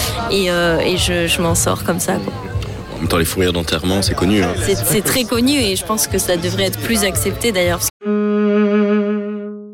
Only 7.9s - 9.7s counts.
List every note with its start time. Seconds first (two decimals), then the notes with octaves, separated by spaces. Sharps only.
8.03 G#3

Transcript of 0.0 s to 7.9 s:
et, je, m'en sors comme ça. En même temps, les fous rires d'enterrement, c'est connu. hein. C'est, c'est très connu et je pense que ça devrait être plus accepté d'ailleurs parce